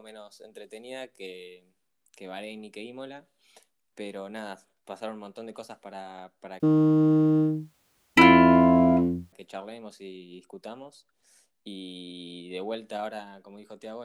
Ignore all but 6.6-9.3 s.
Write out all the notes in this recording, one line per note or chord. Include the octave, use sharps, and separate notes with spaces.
D#3
F2 E4 F4